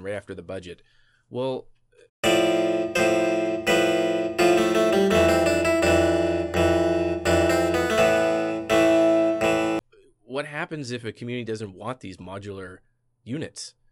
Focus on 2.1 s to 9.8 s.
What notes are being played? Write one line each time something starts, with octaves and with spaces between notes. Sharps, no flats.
A2 F3 D5
A2 F3 C5
A2 F3 B4
A2 F3 F4
A3
A3
G3
F2 E3 A3
C4
D4
E4
F2 E3 D4
F2 E3
F2 E3 D4
C4
B3
A3
A2 E3 B3
A2 E3 A3
A2 E3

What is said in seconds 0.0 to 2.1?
right after the budget, well,